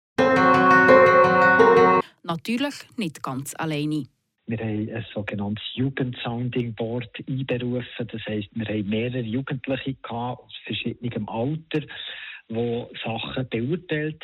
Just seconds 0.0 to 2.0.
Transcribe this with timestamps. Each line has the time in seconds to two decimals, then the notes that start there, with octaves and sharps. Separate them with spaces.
0.18 C4 C5
0.36 F#3
0.54 F#3
0.71 F#4
0.88 C4 C5
1.06 F#3
1.24 F#3
1.42 F#4
1.59 C4 A#4
1.76 F#3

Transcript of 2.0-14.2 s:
Natürlich nicht ganz alleine. Wir haben ein sogenanntes Jugendsounding Board einberufen. Das heisst, wir haben mehrere Jugendliche gehabt, aus verschiedenem Alter, die Sachen beurteilt